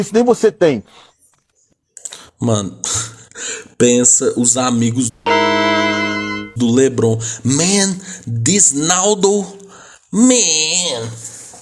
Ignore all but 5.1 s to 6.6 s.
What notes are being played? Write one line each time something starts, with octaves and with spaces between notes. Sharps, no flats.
G#2 E4 A#4 A#5 C6 E6 F#6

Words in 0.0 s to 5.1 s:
isso? Nem você tem. Mano. Pensa os amigos